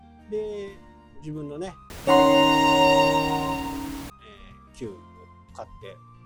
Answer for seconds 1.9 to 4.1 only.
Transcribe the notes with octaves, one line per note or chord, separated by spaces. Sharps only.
D#3 C#4 D#4 C#5 F#5 A#5 C6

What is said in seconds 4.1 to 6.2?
えー、球を買って、